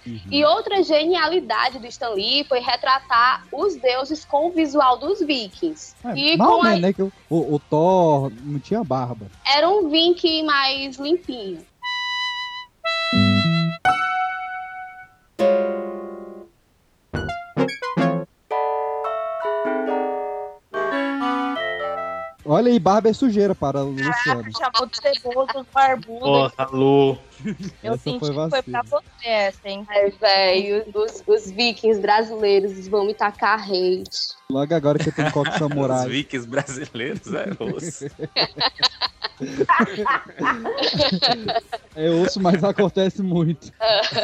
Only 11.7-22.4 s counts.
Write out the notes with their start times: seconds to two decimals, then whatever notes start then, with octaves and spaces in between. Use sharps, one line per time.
11.82 B5
12.84 E5
13.13 G#2 G3 B3
13.44 E3
13.85 F#5 E6
15.39 G3 G#3 F4 F#4 C5 C#5
17.13 G1 D#2 F#6
17.29 F5
17.56 D3 F#3 C4 C#4 A#4 C5
17.68 G#6 C#7 D7
17.82 B4 C6
17.97 E3 F3 A3 C4 F4 C#5
18.51 A4 D5 D#5 F#5 A5 B5
19.04 E5 F5 C#6 E6
19.40 G#4 E5 B5 F#6
19.65 C4 D#4 A4 G5
19.86 G#4 D5 D#5 F#5 A#5
20.74 D#2 G#3 G4 E5 C#6 G6
20.91 C#4 E4 B4 C#5 A6
21.21 B3 D6
21.56 F2 E5 A#6 B6 G7
21.80 D5 G5 E6
21.97 E5